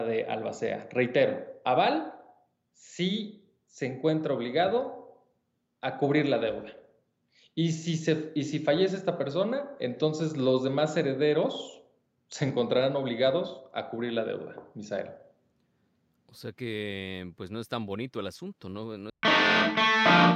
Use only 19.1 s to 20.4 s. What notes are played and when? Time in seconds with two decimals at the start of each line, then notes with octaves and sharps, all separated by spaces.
19.25 A3 D#4
19.77 A3
20.06 D3 F3 A#3 D#4